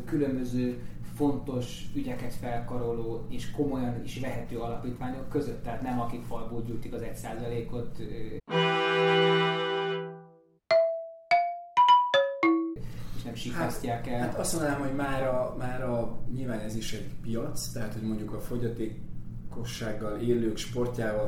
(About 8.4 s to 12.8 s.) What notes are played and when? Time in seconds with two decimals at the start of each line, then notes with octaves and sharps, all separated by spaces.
8.52 E3 G4 B4
10.71 E5
11.31 F5
11.77 B5
11.88 B5
12.14 C#5
12.43 E4